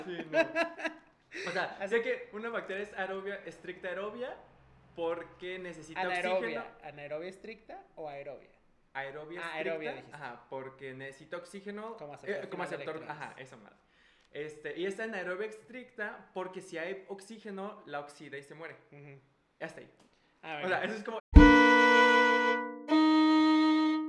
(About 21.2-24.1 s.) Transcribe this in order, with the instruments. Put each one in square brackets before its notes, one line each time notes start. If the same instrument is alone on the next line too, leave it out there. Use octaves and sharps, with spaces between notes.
[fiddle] A#3 B4 [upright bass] D4
[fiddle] D#4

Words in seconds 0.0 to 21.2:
Sí, no. O sea, sé que una bacteria es aerobia, estricta aerobia porque necesita Anaerobia. oxígeno. ¿Anaerobia estricta o aerobia? Aerobia Ah, estricta. aerobia dijiste. Ajá, porque necesita oxígeno. Como aceptor eh, como aceptor. Ajá, esa madre. Este, y está en aerobia estricta porque si hay oxígeno, la oxida y se muere. Ujú. Hasta ahí. Ah, O sea, eso es como.